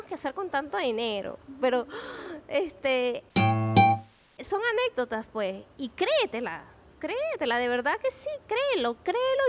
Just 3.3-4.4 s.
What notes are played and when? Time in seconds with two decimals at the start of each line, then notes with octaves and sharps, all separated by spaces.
3.36 A2 G5
3.76 G5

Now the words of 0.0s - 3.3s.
qué hacer con tanto dinero. Pero este,